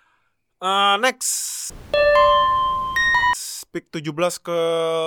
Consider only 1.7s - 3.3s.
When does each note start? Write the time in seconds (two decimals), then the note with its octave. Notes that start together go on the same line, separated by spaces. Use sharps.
1.94 D5
2.15 C6
2.96 A#6
3.15 B5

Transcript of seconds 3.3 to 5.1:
pick 17 ke